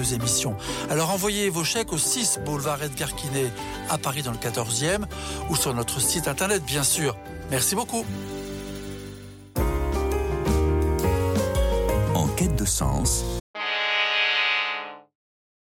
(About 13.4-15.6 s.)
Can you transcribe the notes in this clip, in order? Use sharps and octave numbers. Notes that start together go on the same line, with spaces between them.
G#2 D3 G#3